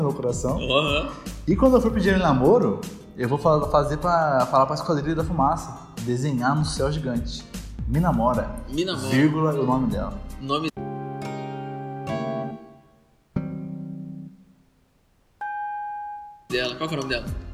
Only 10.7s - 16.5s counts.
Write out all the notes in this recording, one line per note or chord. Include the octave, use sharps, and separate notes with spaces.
C#3 G#3 F4 G4
G#3 D#4 E4 A#4
D#3 A3 A#3 E4 C#5
D#3 F#3 G3 C4
G#5 G6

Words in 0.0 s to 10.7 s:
meu coração. Aham. E quando eu for pedir ele namoro, eu vou fa- fazer pra falar pra esquadrilha da fumaça, desenhar no céu gigante. Me namora, Me namora. vírgula, o nome dela. Nome